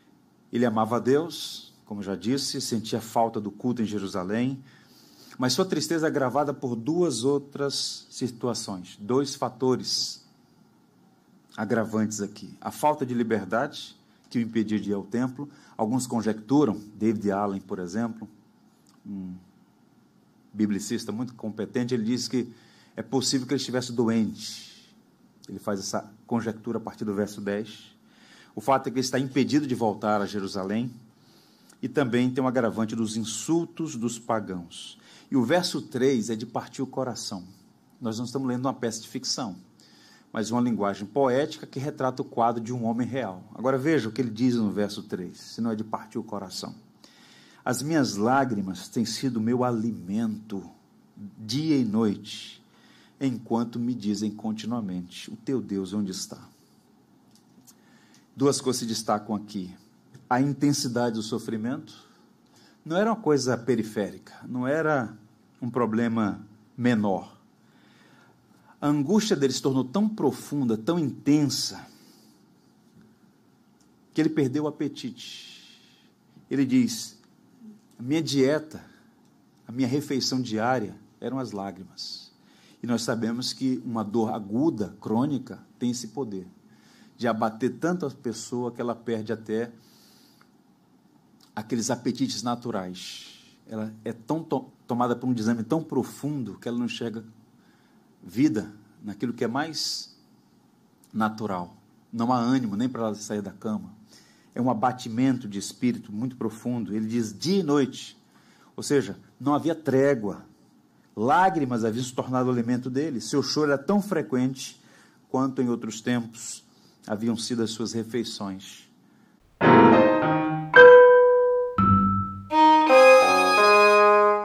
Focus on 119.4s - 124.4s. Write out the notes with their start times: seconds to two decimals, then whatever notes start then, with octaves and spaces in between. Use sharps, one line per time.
119.61 B1 G#2 C3 E3 A3 A#3
119.92 D#4 C5 D#5 A5
120.22 D#3
120.74 B4 B5 G6 C#7
121.78 F#1 G2 E6
122.52 D#4
122.90 C4 G#5 D#6
123.22 F#2
123.58 G#3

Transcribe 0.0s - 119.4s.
Ele amava a Deus, como já disse, sentia falta do culto em Jerusalém, mas sua tristeza é agravada por duas outras situações, dois fatores agravantes aqui. A falta de liberdade, que o impedia de ir ao templo. Alguns conjecturam, David Allen, por exemplo, um biblicista muito competente, ele diz que é possível que ele estivesse doente. Ele faz essa conjectura a partir do verso 10. O fato é que ele está impedido de voltar a Jerusalém e também tem um agravante dos insultos dos pagãos. E o verso 3 é de partir o coração. Nós não estamos lendo uma peça de ficção, mas uma linguagem poética que retrata o quadro de um homem real. Agora veja o que ele diz no verso 3, senão é de partir o coração. As minhas lágrimas têm sido meu alimento dia e noite, enquanto me dizem continuamente: O teu Deus onde está? Duas coisas se destacam aqui a intensidade do sofrimento não era uma coisa periférica, não era um problema menor. A angústia dele se tornou tão profunda, tão intensa, que ele perdeu o apetite. Ele diz: a minha dieta, a minha refeição diária eram as lágrimas. E nós sabemos que uma dor aguda, crônica, tem esse poder de abater tanto a pessoa que ela perde até aqueles apetites naturais. Ela é tão to tomada por um desame tão profundo que ela não enxerga vida naquilo que é mais natural. Não há ânimo nem para ela sair da cama. É um abatimento de espírito muito profundo. Ele diz dia e noite. Ou seja, não havia trégua. Lágrimas haviam se tornado o alimento dele. Seu choro era tão frequente quanto em outros tempos haviam sido as suas refeições.